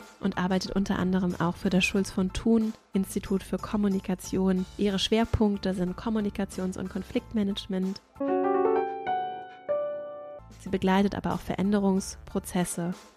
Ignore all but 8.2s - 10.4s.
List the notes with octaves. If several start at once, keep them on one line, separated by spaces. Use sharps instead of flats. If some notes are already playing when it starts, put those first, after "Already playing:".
Already playing: C#4
F#4
G4
F#4
A4
G5
F#5
D5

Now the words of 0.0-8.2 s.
und arbeitet unter anderem auch für das Schulz von Thun Institut für Kommunikation. Ihre Schwerpunkte sind Kommunikations- und Konfliktmanagement.